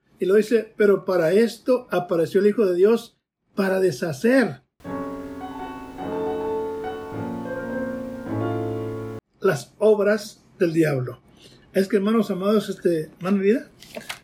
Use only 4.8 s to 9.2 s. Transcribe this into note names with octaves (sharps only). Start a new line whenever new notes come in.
F2 C3 F#3 C#4 C#5
F#5
A5
F#4 F#5
F#2 F3 A3 D#4 F#4 F#5
A4 A5
F#4 F#5
A4 A5
F#4 F#5
A#2 F3 A#3 C#4
C5
A#3 A#4
C4 C5
A2 A3 C#4 D#4 C#5
F4 F5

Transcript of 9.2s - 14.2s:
las obras del diablo. Es que, hermanos amados, este, hermano vida.